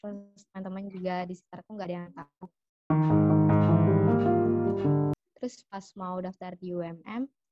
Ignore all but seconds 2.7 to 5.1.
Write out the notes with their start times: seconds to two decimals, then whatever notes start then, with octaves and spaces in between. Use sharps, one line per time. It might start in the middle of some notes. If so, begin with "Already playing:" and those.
2.90 D#3
3.10 G#2
3.30 D#3
3.49 G#2
3.69 E3
3.87 G3
4.07 A#3
4.26 F4
4.46 A#3
4.65 G3
4.84 D3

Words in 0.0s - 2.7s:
Terus teman-teman juga di sekitarku nggak ada yang tahu.